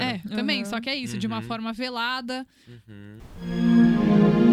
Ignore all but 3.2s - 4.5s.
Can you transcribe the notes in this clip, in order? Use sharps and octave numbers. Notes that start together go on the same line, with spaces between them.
F3 A#3 G#6
D#3 F3 G#3 F4
A#3 F4 G#4